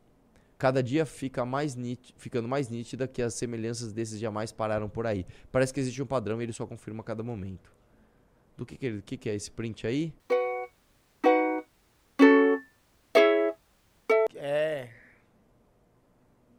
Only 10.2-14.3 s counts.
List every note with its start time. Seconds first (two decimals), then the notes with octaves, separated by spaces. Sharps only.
10.30 F#4 B4 F#5
11.24 D#4 F#4 B4 F#5
12.19 C#4 F#4 A4
13.15 E4 G#4 C#5 E5
14.09 A4 E5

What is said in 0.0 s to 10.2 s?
Cada dia fica mais nít- ficando mais nítida que as semelhanças desses jamais pararam por aí. Parece que existe um padrão e ele só confirma a cada momento. Do que que, que, que é esse print aí?